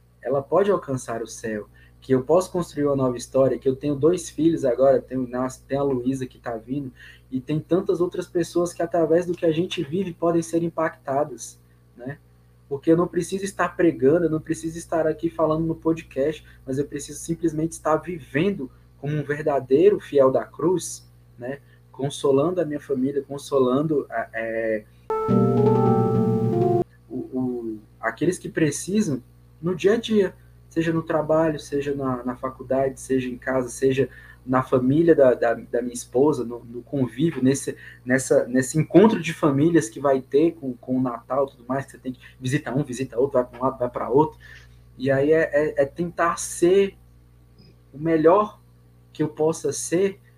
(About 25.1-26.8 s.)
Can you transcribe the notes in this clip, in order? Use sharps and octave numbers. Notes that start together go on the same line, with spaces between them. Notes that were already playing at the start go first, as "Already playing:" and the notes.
Already playing: A4
B2 G3 A#3
B2 G3 A#3 G#4
A4
G4
A#2 F#3 A3 F#4
A#2 F#3 A3
C#3 F#3 A3
F4
F#4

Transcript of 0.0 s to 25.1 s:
ela pode alcançar o céu que eu posso construir uma nova história, que eu tenho dois filhos agora, tem o Inácio, tem a Luísa que está vindo, e tem tantas outras pessoas que através do que a gente vive podem ser impactadas, né? Porque eu não preciso estar pregando, eu não preciso estar aqui falando no podcast, mas eu preciso simplesmente estar vivendo como um verdadeiro fiel da cruz, né? Consolando a minha família, consolando é,